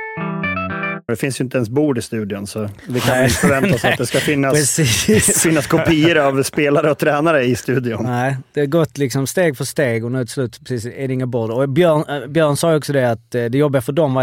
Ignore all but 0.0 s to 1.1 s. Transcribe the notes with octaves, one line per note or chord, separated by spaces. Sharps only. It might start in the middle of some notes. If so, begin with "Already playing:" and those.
Already playing: A4
E3 G3
F#2 D5
E5
E3 G3
D5